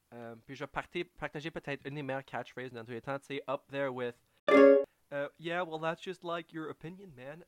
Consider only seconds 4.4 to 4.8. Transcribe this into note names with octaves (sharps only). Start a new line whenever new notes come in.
C#4 G#4 C#5 D5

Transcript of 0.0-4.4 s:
Puis je vais partager peut-être une des meilleures catchphrases dans tous les temps. Tu sais, up there with.